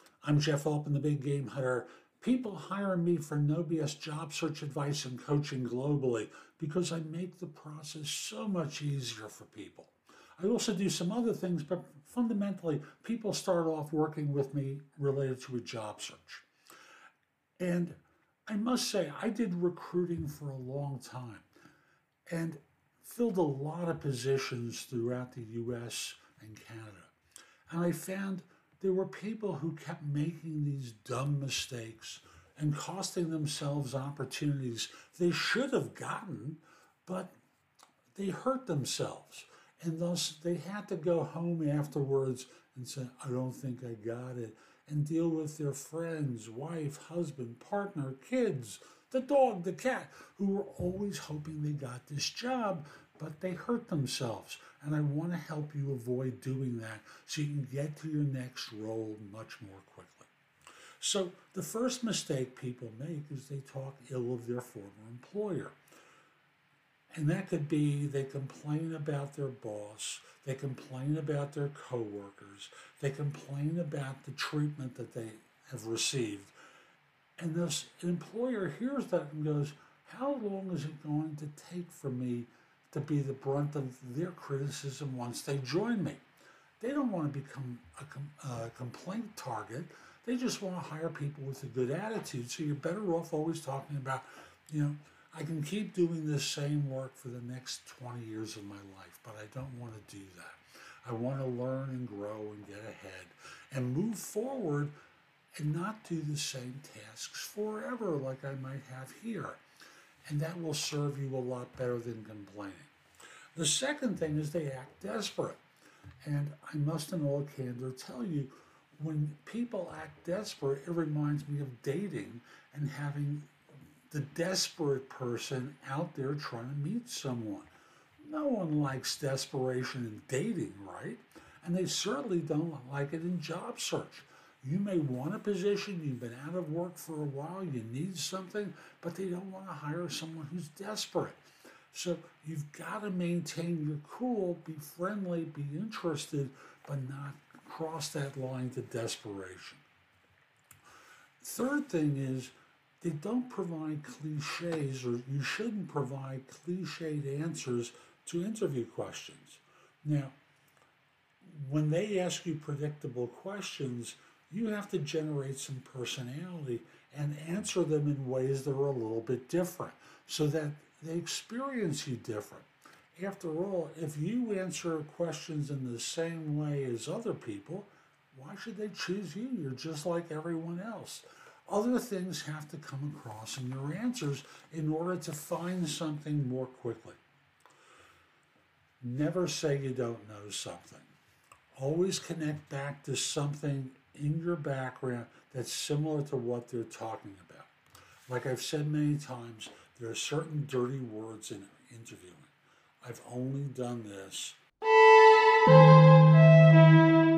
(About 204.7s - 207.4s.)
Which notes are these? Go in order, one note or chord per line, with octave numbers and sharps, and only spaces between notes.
A4 B5
D#3 C5 G#5
E5
E4